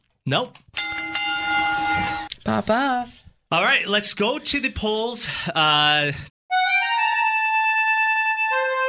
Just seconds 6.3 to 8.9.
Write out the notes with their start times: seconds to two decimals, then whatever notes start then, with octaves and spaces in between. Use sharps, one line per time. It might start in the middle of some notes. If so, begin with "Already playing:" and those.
6.51 F#5
6.66 G5
6.82 A#5
6.97 A5
7.05 A#5
7.13 A5
8.36 A5
8.51 C5
8.67 C5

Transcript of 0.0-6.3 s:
Nope. Pop off. All right, let's go to the polls. Uh,